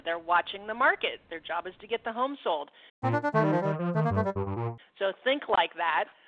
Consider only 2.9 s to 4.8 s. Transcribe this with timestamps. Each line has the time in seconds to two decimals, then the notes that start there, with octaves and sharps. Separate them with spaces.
3.03 A#2 C4
3.13 D4
3.24 D4
3.34 D#3 A3
3.42 G3
3.51 F3
3.61 D#3 G3
3.79 F3
3.95 D#3 A3
4.05 A#3
4.10 G2
4.16 A3
4.25 G3
4.35 G2
4.46 G2
4.56 A#2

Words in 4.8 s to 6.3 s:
So think like that